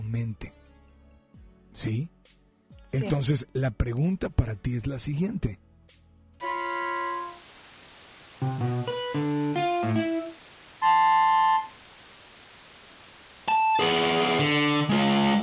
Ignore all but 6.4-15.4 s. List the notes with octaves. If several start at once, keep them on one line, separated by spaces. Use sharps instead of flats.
F4 C#5 B5
C3
B2
B4
D3
F4
A2
E4
A5 C6
A5
B3 G#4
D3
G#3 F4